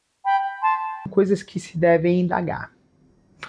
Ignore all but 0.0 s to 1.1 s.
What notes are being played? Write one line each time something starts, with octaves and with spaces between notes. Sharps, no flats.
G5 B5
A5 C6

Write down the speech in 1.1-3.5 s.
coisas que se devem indagar.